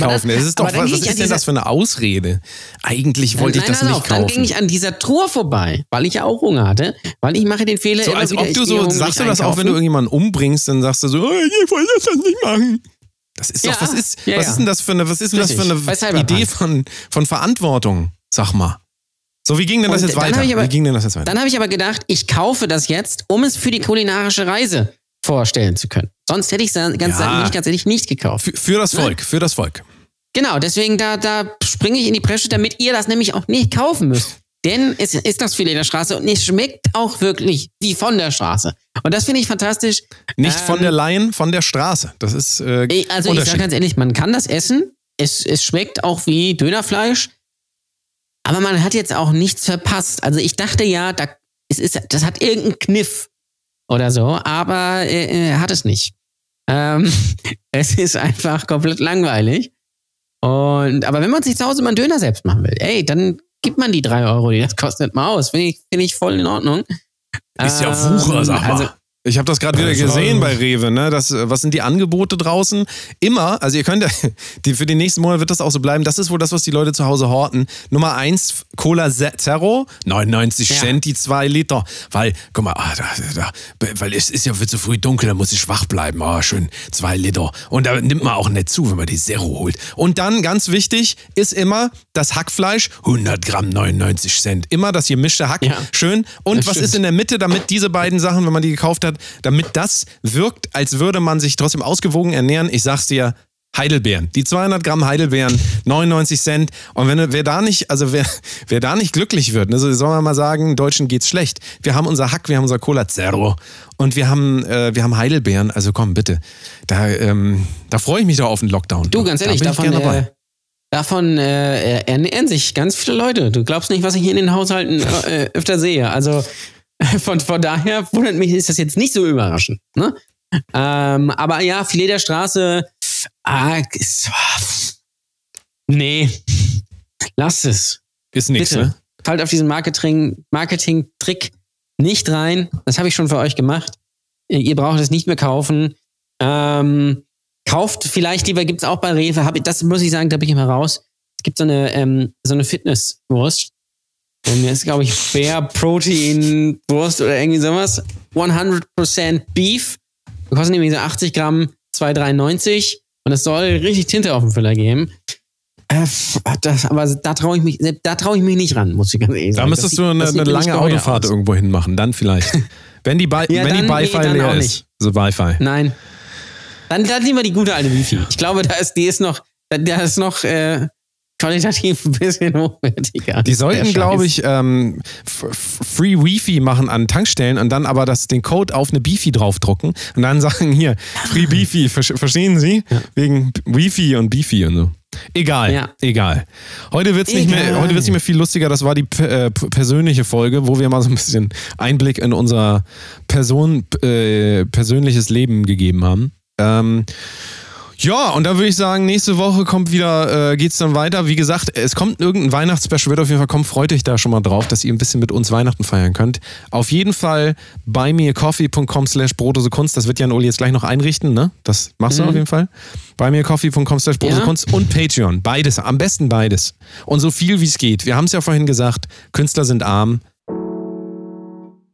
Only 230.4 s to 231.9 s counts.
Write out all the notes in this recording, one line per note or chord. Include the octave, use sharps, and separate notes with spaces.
E3 F#3 A3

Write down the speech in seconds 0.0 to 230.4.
Kaufen. dann- Es ist doch, was, was ich ist denn das für eine Ausrede? Eigentlich wollte ich Nein, das nein, nicht auch. Dann kaufen. ging ich an dieser Truhe vorbei, weil ich ja auch Hunger hatte, weil ich mache den Fehler So immer als wieder. ob ich du so, sagst du das auch, wenn du irgendjemanden umbringst, dann sagst du so, "Oh, ich wollte das nicht machen. Das ist doch, Ja, was ist, ja, was ist denn das für eine, was ist denn das für eine. Idee von, von Verantwortung? Sag mal. So, wie ging denn das Und jetzt dann weiter? aber- wie ging denn das jetzt weiter? Dann habe ich aber gedacht, ich kaufe das jetzt, um es für die kulinarische Reise vorstellen zu können. Sonst hätte ich es ganz, Ja. nicht, ganz ehrlich nicht gekauft. Für, für das Volk, für das Volk. Genau, deswegen da, da springe ich in die Bresche, damit ihr das nämlich auch nicht kaufen müsst. Denn es ist das Filet der Straße und es schmeckt auch wirklich wie von der Straße. Und das finde ich fantastisch. Nicht von Ähm, der Laien, von der Straße. Das ist äh, Also ich sage ganz ehrlich, man kann das essen. Es, es schmeckt auch wie Dönerfleisch. Aber man hat jetzt auch nichts verpasst. Also ich dachte ja, da, es ist, das hat irgendeinen Kniff oder so, aber äh, äh, hat es nicht. Ähm, es ist einfach komplett langweilig. Und, aber wenn man sich zu Hause mal einen Döner selbst machen will, ey, dann gibt man die drei Euro, die das kostet, mal aus. Finde ich, finde ich voll in Ordnung. Ist ja Ähm, Wucher, sag mal. Also, Ich habe das gerade wieder gesehen bei Rewe. Ne? Das, äh, was sind die Angebote draußen? Immer, also ihr könnt, ja- die, für den nächsten Monat wird das auch so bleiben. Das ist wohl das, was die Leute zu Hause horten. Nummer eins, Cola Ze- Zero, 99 Ja. Cent die zwei Liter. Weil, guck mal, ah, da, da, weil es ist ja wird so früh dunkel, da muss ich wach bleiben. Ah, schön, zwei Liter. Und da nimmt man auch nicht zu, wenn man die Zero holt. Und dann, ganz wichtig, ist immer das Hackfleisch, 100 Gramm, 99 Cent. Immer das gemischte Hack, Ja. schön. Und was ist in der Mitte, damit diese beiden Sachen, wenn man die gekauft hat, damit das wirkt, als würde man sich trotzdem ausgewogen ernähren. Ich sag's dir, Heidelbeeren. Die 200 Gramm Heidelbeeren, 99 Cent. Und wenn wer da nicht, also wer, wer da nicht glücklich wird, ne, so soll man mal sagen, Deutschen geht's schlecht. Wir haben unser Hack, wir haben unser Cola Zero und wir haben, äh, wir haben Heidelbeeren. Also komm, bitte. Da, ähm, da freue ich mich doch auf den Lockdown. Du, ganz ehrlich, da ich davon, äh, davon äh, ernähren sich ganz viele Leute. Du glaubst nicht, was ich hier in den Haushalten äh, öfter sehe. Also von, von daher wundert mich, ist das jetzt nicht so überraschend. Ne? Ähm, aber ja, Filet der Straße, ah, ist, nee, lass es. Ist Bitte. ne? Fallt auf diesen Marketing- Marketing-Trick nicht rein. Das habe ich schon für euch gemacht. Ihr braucht es nicht mehr kaufen. Ähm, kauft vielleicht lieber, gibt es auch bei Rewe. Hab das muss ich sagen, da bin ich immer raus. Es gibt so eine, ähm, so eine Fitnesswurst. Das ist, glaube ich, Bear Protein Wurst oder irgendwie sowas. 100% Beef. Die kosten nämlich so 80 Gramm, 2,93. Und es soll richtig Tinte auf dem Füller geben. Äh, das, aber da traue ich mich, da traue ich mich nicht ran, muss ich ganz ehrlich Da sagen. müsstest Das du eine, eine lange Autofahrt aus. irgendwo hin machen, dann vielleicht. wenn die, Bi Ja, wenn die dann- nee, Wi-Fi dann leer ist. So Wi-Fi. Nein. Dann, dann lieber die gute alte Wifi. Ich glaube, da ist, die ist noch, da, da ist noch äh, qualitativ ein bisschen hochwertiger. Die sollten, glaube ich, ähm, Free Wifi machen an Tankstellen und dann aber das, den Code auf eine Bifi draufdrucken und dann sagen hier, Free ver- verstehen Sie? Wegen Wifi und Bifi und so. Egal, Ja. egal. Heute wird's nicht mehr, Egal. heute wird's nicht mehr viel lustiger. Das war die äh, persönliche Folge, wo wir mal so ein bisschen Einblick in unser Person, äh, persönliches Leben gegeben haben. Ähm, ja, und da würde ich sagen, nächste Woche kommt wieder, äh, geht's dann weiter. Wie gesagt, es kommt irgendein Weihnachtsspecial, wird auf jeden Fall kommen. Freut euch da schon mal drauf, dass ihr ein bisschen mit uns Weihnachten feiern könnt. Auf jeden Fall buymeacoffee.com slash Brotdose Kunst. Das wird Jan Uli jetzt gleich noch einrichten, ne? Das machst du auf jeden Fall. Buymeacoffee.com slash Brotdose Ja. Kunst und Patreon. Beides, am besten beides. Und so viel wie es geht. Wir haben es ja vorhin gesagt, Künstler sind arm.